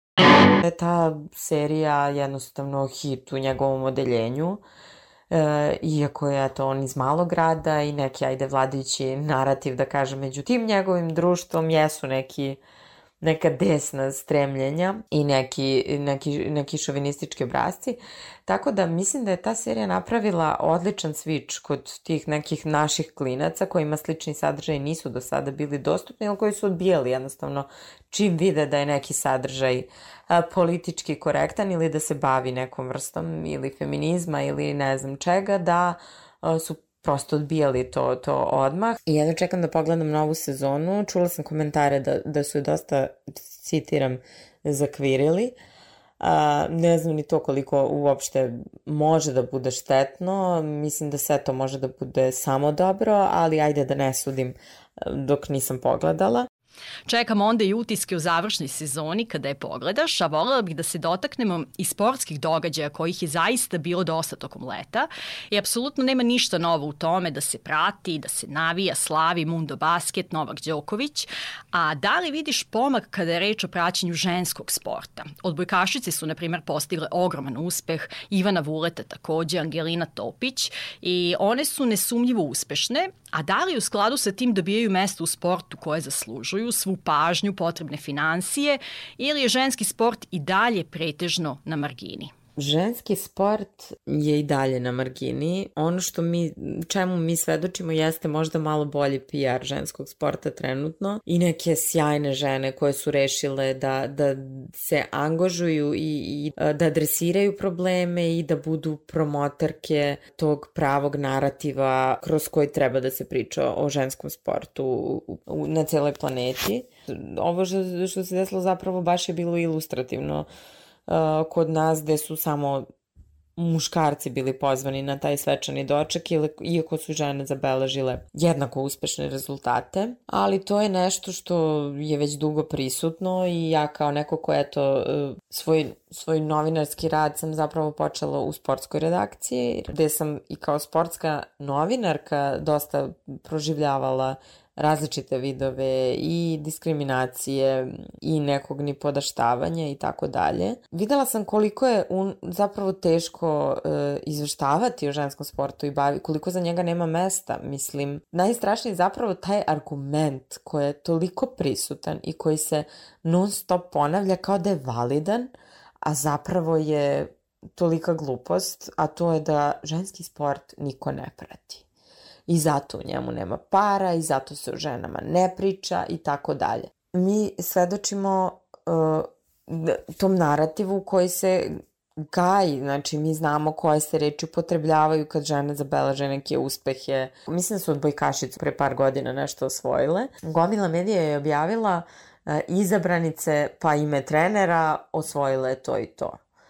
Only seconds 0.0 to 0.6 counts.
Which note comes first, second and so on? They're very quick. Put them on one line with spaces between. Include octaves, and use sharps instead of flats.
F#3 D3 B3 G2